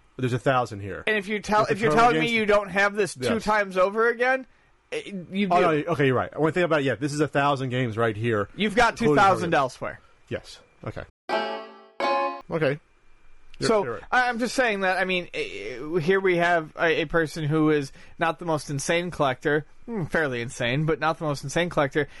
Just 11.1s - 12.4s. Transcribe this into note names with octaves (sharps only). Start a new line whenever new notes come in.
A3 C#4 G4
C#4 F4 C#5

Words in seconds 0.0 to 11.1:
But there's a thousand here. And if you tell if you're telling me you don't have this two Yes. times over again, eh, you Oh, no, okay, you're right. When I think about it, yeah, this is a thousand games right here. you've got two thousand elsewhere. Yes. Okay.